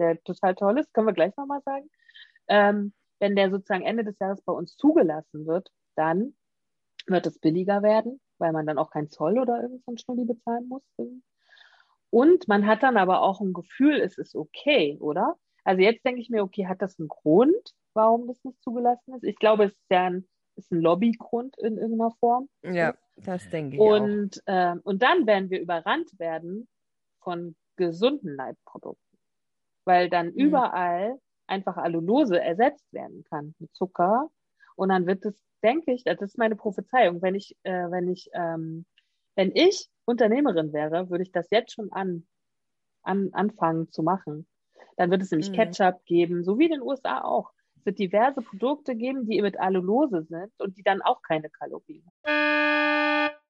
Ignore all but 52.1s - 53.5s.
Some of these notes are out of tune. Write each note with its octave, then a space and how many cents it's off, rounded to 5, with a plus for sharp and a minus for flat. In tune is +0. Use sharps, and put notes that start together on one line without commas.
D4 +30 G#5 +0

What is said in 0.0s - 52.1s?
der total toll ist, können wir gleich nochmal sagen. Ähm, wenn der sozusagen Ende des Jahres bei uns zugelassen wird, dann wird es billiger werden, weil man dann auch keinen Zoll oder irgend so ein Schnulli bezahlen muss. Und man hat dann aber auch ein Gefühl, es ist okay, oder? Also jetzt denke ich mir, okay, hat das einen Grund, warum das nicht zugelassen ist? Ich glaube, es ist ja ein, ist ein Lobbygrund in irgendeiner Form. Ja, das denke ich auch. Und, ähm, und dann werden wir überrannt werden von gesunden Leitprodukten, weil dann Mhm. überall einfach Allulose ersetzt werden kann mit Zucker. Und dann wird es, denke ich, das ist meine Prophezeiung, wenn ich, äh, wenn ich, ähm, wenn ich Unternehmerin wäre, würde ich das jetzt schon an, an anfangen zu machen. Dann wird es nämlich Mhm. Ketchup geben, so wie in den USA auch. Es wird diverse Produkte geben, die mit Allulose sind und die dann auch keine Kalorien